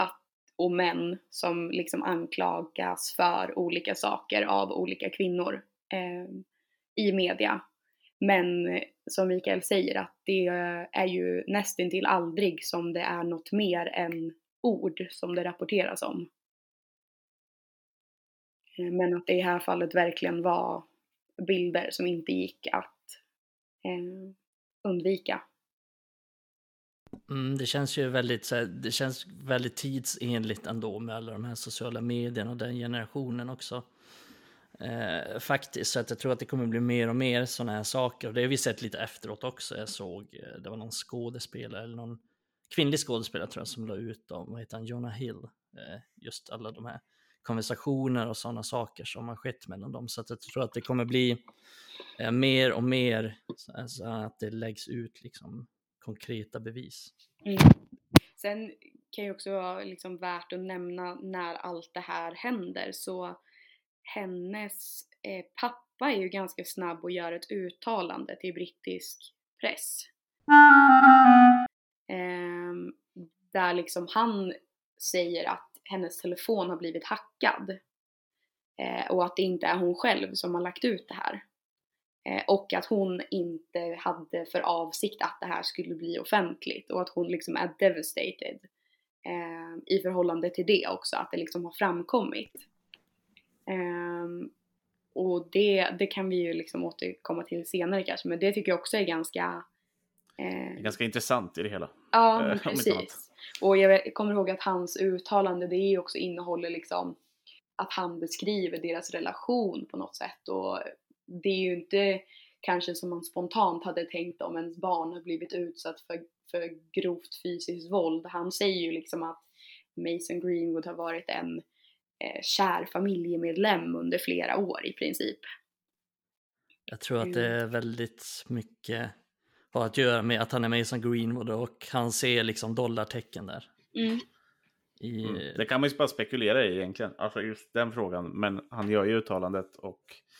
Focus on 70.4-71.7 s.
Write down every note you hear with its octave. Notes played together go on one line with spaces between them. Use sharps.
D4
C#4
C4
C#4
C4
B3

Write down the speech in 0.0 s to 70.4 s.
och män som liksom anklagas för olika saker av olika kvinnor eh, i media. Men som Mikael säger att det är ju nästintill aldrig som det är något mer än ord som det rapporteras om. Ehm, men att det i det här fallet verkligen var bilder som inte gick att eh, undvika. Mm, det känns ju väldigt, så här, det känns väldigt tidsenligt ändå med alla de här sociala medierna och den generationen också. Eh, faktiskt, så att jag tror att det kommer bli mer och mer sådana här saker. Och det har vi sett lite efteråt också. Jag såg, eh, det var någon skådespelare, eller någon kvinnlig skådespelare tror jag, som la ut om, vad heter han, Jonah Hill. Eh, just alla de här konversationer och sådana saker som har skett mellan dem. Så att jag tror att det kommer bli eh, mer och mer så att det läggs ut liksom konkreta bevis. Mm. Sen kan ju också vara liksom värt att nämna när allt det här händer så hennes eh, pappa är ju ganska snabb och gör ett uttalande till brittisk press.